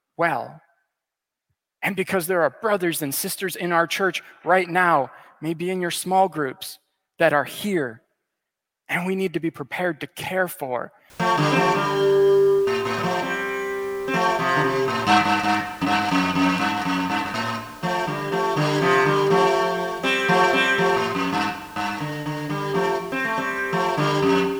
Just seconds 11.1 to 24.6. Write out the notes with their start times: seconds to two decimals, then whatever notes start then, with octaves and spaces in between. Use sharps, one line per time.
11.20 F3 A3
11.38 D3 G3
11.51 C4
11.56 F3 A3
11.74 D3 G3
12.67 A2
12.85 A2
12.97 G3
13.03 F3 A3
13.22 G3 C4
14.08 C4
14.14 F3 A3
14.39 C3 F3
14.56 D3
14.64 C3
14.88 A2
15.07 G2
15.25 G2
15.43 G2
15.81 F2
15.86 G2
16.11 F2
16.35 F2
16.59 G2
16.85 F2
17.10 G2
17.25 G2
17.34 A2
17.83 F3 A3
18.07 D3 G3
18.32 F3 A3
18.56 D3 G3
18.81 C3 F3
19.05 D3 G3
19.30 F3 A3
20.03 G3 C4
20.28 F3 A3
20.53 G3 C4
20.78 F3 A3
20.96 A2
21.15 F2
21.33 G2
21.76 G2
22.00 D3
22.26 D3
22.49 D3 G3
22.74 F3 A3
23.12 C4
23.25 A3
23.38 G3 C4
23.72 F3 A3
23.97 D3 G3
24.22 F2